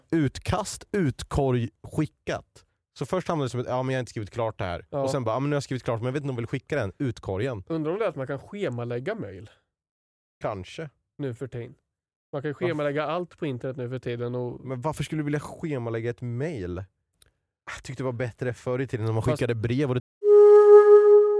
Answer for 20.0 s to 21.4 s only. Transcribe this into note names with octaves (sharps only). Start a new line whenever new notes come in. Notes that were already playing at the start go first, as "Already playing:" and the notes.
G#4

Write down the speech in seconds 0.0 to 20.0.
Utkast, utkorg, skickat. Så först hamnar det som att ja, men jag har inte skrivit klart det här. Ja. Och sen bara, ja, men nu har jag skrivit klart men jag vet inte om jag vill skicka den. Utkorgen. Undrar om det är att man kan schemalägga mail Kanske. nu för tiden. Man kan schemalägga allt på internet nu för tiden. Och, Men varför skulle du vilja schemalägga ett mail? Jag tyckte det var bättre förr i tiden när man Fast- skickade brev och det